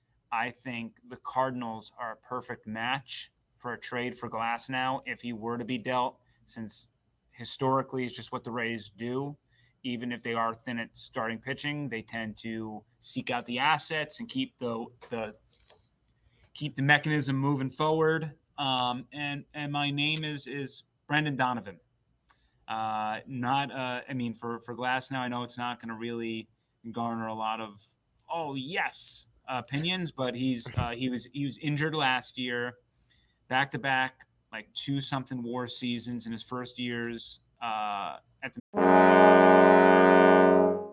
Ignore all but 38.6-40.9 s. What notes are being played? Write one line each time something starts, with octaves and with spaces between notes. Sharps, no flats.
F#2 G#3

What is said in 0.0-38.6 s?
I think the Cardinals are a perfect match for a trade for Glasnow if he were to be dealt, since historically it's just what the Rays do even if they are thin at starting pitching, they tend to seek out the assets and keep the the keep the mechanism moving forward. Um, and and my name is is Brendan Donovan. Uh, not uh, I mean for for Glasnow, I know it's not going to really garner a lot of oh yes opinions, but he's uh, he was he was injured last year, back to back like two something war seasons in his first years uh, at the